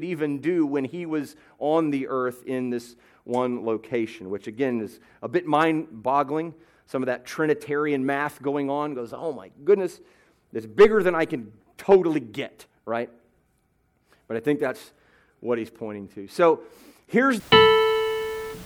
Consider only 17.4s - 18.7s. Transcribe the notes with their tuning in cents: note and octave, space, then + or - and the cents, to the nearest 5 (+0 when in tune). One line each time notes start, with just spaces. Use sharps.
A4 +0 B5 +0